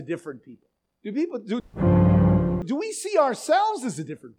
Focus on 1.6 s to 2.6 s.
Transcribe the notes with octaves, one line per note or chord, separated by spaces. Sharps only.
B1 G2 C#3 F3